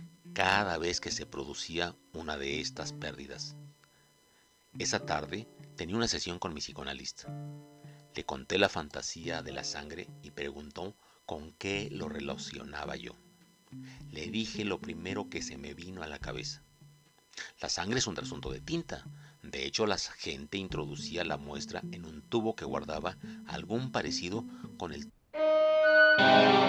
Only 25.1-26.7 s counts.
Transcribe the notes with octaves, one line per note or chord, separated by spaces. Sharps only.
D#4
F#6
G#2 C3 G3 G5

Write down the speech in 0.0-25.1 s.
cada vez que se producía una de estas pérdidas. Esa tarde tenía una sesión con mi psicoanalista. Le conté la fantasía de la sangre y preguntó con qué lo relacionaba yo. Le dije lo primero que se me vino a la cabeza. La sangre es un trasunto de tinta. De hecho, la gente introducía la muestra en un tubo que guardaba algún parecido con el